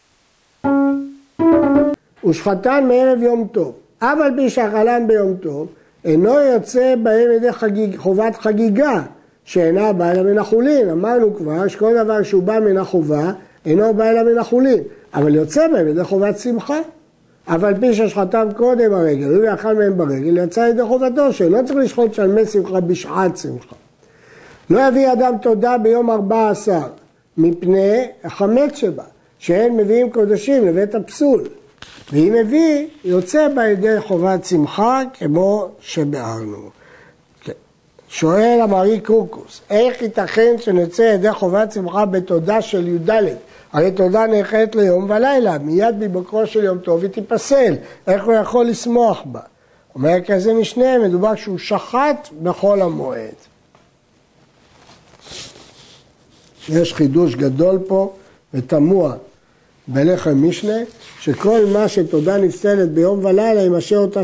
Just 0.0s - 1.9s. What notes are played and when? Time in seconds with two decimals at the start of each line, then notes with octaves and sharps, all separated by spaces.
0.64 C#4
1.39 E4
1.52 D4
1.62 C#4
1.75 D4